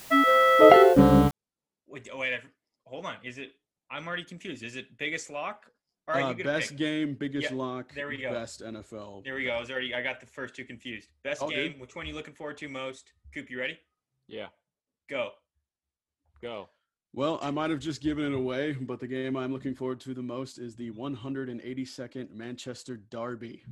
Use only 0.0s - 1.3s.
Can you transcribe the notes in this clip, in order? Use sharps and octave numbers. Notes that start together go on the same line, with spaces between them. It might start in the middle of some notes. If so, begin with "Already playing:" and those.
C#4 E5
C5
D#4 A4 D#5
F#4 G4 A4 F5
C#2 D3 G3 C#4